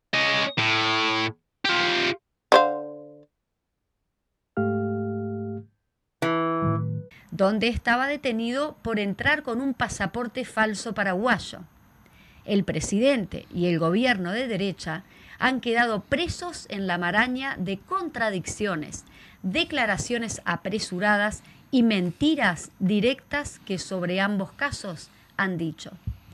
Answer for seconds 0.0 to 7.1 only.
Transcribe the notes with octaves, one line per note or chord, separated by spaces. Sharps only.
C#4 D#5
A2
F4 G4
D3 C5 F5
G#2 A3 G4 F5 F6
E3
A2 D#3 F#3